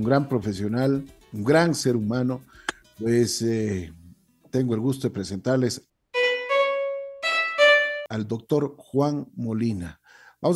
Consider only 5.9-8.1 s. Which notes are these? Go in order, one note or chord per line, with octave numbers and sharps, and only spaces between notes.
B4
C#5
E5
D5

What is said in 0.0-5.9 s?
gran profesional, un gran ser humano, pues eh, tengo el gusto de presentarles